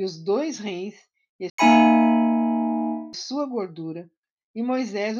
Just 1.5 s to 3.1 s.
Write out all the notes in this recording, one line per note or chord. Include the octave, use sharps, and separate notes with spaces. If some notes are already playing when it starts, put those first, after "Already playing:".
A#3 D#4 E5 G#5 B5 C#7